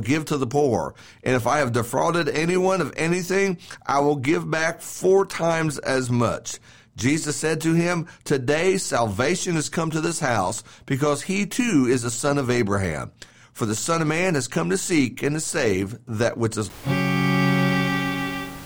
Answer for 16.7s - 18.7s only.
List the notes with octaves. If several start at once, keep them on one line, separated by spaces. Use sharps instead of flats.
C#3 F#3 C#4 G4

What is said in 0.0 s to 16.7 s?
give to the poor. And if I have defrauded anyone of anything, I will give back four times as much. Jesus said to him, Today salvation has come to this house, because he too is a son of Abraham. For the Son of Man has come to seek and to save that which is